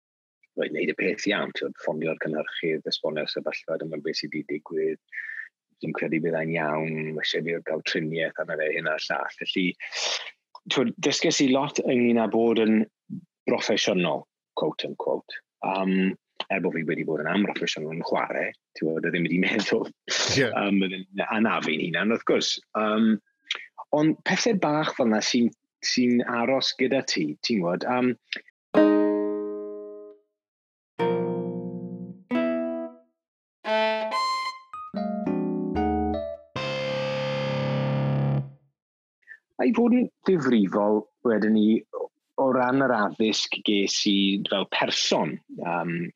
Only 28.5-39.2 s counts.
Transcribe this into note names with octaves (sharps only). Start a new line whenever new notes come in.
G#3 D#4
B1 F3 A#4
B3 E4
A3
C6
D#6
G3 A3 D#5 F5
F3 G#3 C4 D4 F#4
D#2 A3 D#4 G#4 F#5
D5 E5
C#2 C5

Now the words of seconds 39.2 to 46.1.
A i fod yn ddifrifol, wedyn ni, o ran yr addysg ges i fel person um,